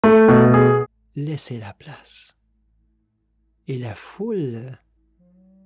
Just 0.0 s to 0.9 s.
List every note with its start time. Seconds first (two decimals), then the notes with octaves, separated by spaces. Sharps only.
0.04 A3
0.28 B2
0.54 G#4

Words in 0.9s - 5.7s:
laisser la place. Et la foule